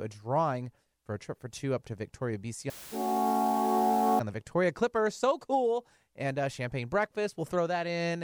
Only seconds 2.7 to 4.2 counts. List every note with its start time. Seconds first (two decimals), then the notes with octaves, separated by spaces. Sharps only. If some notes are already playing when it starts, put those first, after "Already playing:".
2.92 A3 C#4 F#4